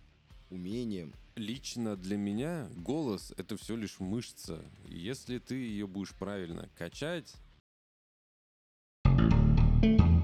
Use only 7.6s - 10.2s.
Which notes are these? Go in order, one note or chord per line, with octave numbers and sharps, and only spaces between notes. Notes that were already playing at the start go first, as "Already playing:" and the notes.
F1
A1
D1
D#1
A3
E2